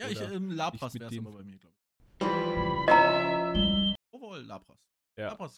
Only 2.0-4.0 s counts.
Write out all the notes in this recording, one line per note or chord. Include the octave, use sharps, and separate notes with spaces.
E3 F3 G3 B5
C#3
F3 C#4 E4 D#5 E5 A#5
G3 G7